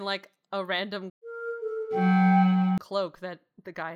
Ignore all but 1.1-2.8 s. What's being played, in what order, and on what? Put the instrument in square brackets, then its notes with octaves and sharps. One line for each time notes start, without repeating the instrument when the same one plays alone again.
[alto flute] A#4
A4
[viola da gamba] F#3 [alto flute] G5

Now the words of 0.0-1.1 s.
like a random